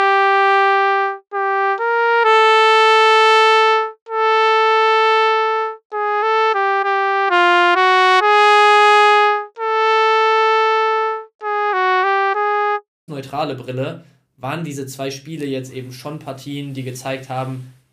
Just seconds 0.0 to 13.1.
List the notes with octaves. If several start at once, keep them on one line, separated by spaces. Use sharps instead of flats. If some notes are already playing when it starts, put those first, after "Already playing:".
Already playing: G4
G4
A#4
A4
A4
G#4
A4
G4
G4
F4
F#4
G#4
A4
G#4
F#4
G4
G#4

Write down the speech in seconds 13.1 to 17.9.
neutrale Brille, waren diese zwei Spiele jetzt eben schon Partien, die gezeigt haben,